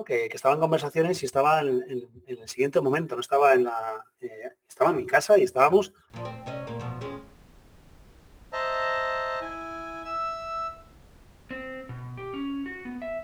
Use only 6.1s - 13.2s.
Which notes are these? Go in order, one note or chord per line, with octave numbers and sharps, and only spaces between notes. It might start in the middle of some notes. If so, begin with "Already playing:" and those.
A#2 F3
C4
C3 C#4 D#5
A#2 A#3
E2 B2 F3
F2 G#3 C#4
C5 D#5 E5 A5 A#5
E4 G#5
E5 E6
C4
B2
G4
C#4
F#4
B3
E5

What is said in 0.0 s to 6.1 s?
Que, estaba en conversaciones y estaba en, el siguiente momento, no estaba en la. Eh, estaba en mi casa y estábamos